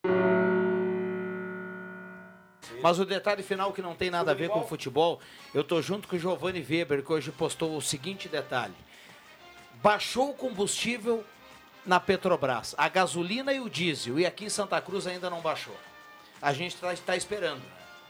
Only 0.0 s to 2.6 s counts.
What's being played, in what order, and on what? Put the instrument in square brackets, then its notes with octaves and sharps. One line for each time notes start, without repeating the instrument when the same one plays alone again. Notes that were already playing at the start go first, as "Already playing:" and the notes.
[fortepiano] A1 F#3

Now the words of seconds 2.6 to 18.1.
Mas o detalhe final que não tem nada a ver com futebol, eu tô junto com o Giovanni Weber, que hoje postou o seguinte detalhe. Baixou o combustível na Petrobras, a gasolina e o diesel, e aqui em Santa Cruz ainda não baixou. A gente está esperando.